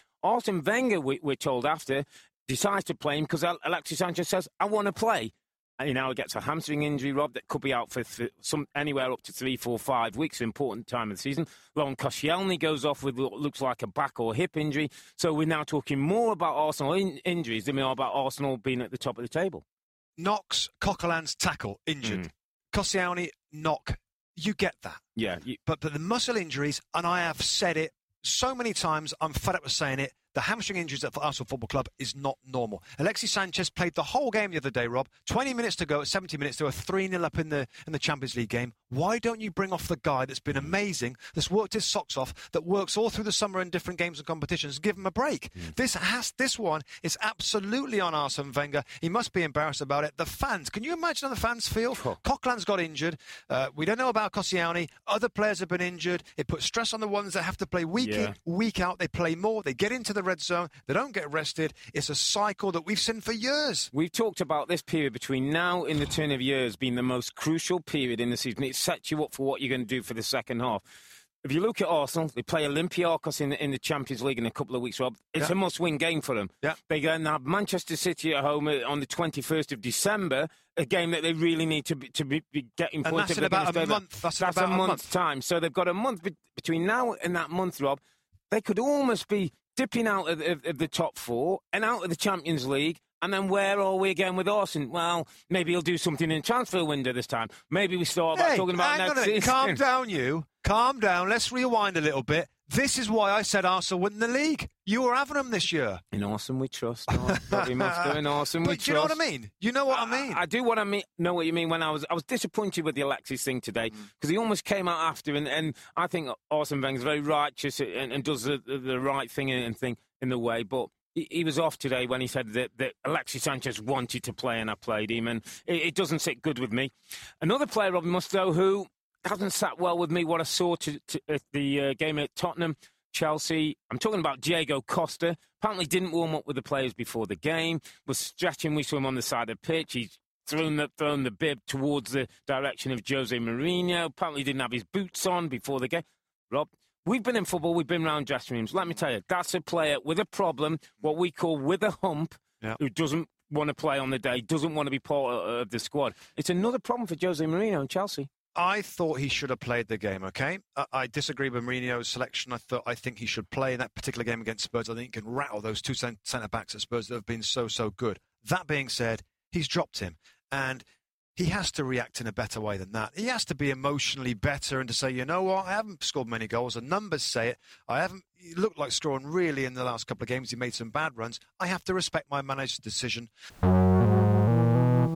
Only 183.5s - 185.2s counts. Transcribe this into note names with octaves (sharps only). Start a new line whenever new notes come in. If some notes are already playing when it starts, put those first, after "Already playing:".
F#2 F#3
A#2
G#2
A#2 E3
B2